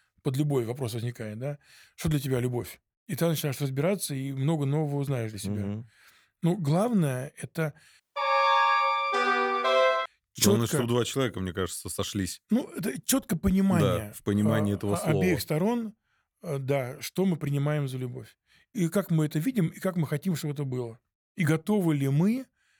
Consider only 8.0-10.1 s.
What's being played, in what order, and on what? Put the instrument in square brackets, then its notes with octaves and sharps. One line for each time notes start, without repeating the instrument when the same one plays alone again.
[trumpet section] C#5 G#5 A#5 [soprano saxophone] D6
[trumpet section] B3 G4
[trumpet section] C5 [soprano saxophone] E5